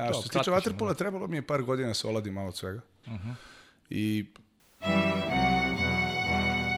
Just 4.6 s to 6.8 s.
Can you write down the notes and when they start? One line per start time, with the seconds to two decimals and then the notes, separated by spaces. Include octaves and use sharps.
4.83 F#2 E3 G3 E5
5.30 C2 C3 F#3 F#5
5.76 E2 B2 F#3 F#5
6.23 E2 B2 G3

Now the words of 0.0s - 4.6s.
A što se tiče Waterpola, trebalo mi je par godina da se oladim malo od svega. Uh -huh. I